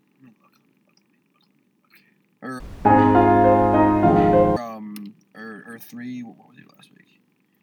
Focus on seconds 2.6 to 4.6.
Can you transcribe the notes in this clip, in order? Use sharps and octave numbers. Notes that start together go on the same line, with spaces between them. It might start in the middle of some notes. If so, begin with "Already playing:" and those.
G#2 G#3 C4 G#4 G#5
F4 F5
C5
D#4 D#5
F2 D#3 G#3 F4 F5
C5